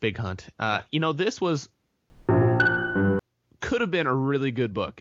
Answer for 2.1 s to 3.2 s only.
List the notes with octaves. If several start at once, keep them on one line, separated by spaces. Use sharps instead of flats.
A#1
F#6
G2